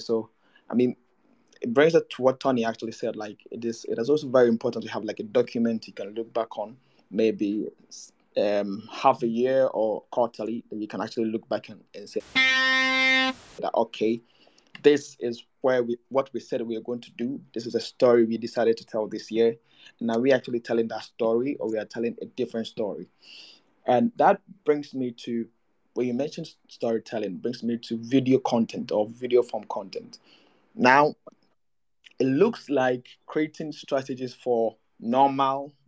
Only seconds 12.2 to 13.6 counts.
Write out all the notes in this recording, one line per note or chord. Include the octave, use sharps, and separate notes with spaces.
C4